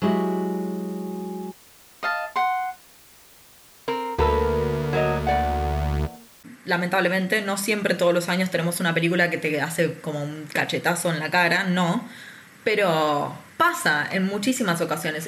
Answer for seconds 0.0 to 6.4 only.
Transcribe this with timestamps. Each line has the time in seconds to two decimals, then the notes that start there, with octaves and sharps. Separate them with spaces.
0.02 F#3 G#3 E4 F#4 G4
2.03 D#5 F5 A5
2.36 F#5 C6
3.88 C4 A#4
4.18 D2 A#3 A4 B4
4.93 F#3 A#4 D#5
5.27 E2 D5 F#5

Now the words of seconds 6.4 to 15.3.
lamentablemente, no siempre todos los años tenemos una película que te hace como un cachetazo en la cara, no. Pero pasa en muchísimas ocasiones.